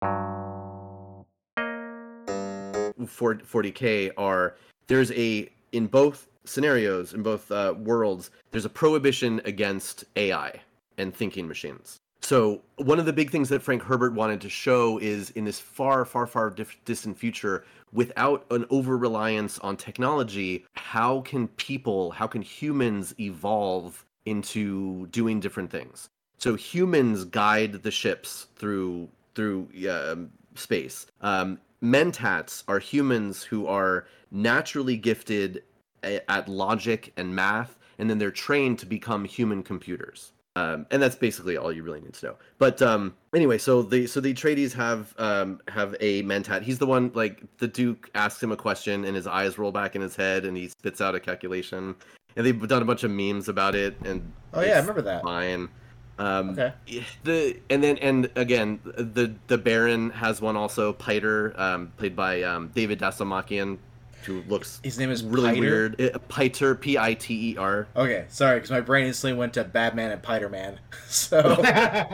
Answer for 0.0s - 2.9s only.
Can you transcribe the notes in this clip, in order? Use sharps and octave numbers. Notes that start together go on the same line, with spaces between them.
G2 F#3
A#3 C#5 D#5
G2
G#2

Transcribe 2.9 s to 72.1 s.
40k are there's a in both scenarios in both uh, worlds there's a prohibition against AI and thinking machines. So one of the big things that Frank Herbert wanted to show is in this far, far, far distant future, without an over reliance on technology, how can people, how can humans evolve into doing different things? So humans guide the ships through through um, space. Um, mentats are humans who are naturally gifted a- at logic and math, and then they're trained to become human computers. Um, and that's basically all you really need to know. But um, anyway, so the so the Atreides have um, have a mentat. He's the one like the Duke asks him a question and his eyes roll back in his head and he spits out a calculation. And they've done a bunch of memes about it. And Oh yeah, I remember that. Fine. Um, Okay. The and then and again the the Baron has one also. Piter, um, played by um, David Dastmalchian, who looks His name is really Piter? weird. Uh, Piter, P I T E R. Okay, sorry, because my brain instantly went to Batman and Piter Man. So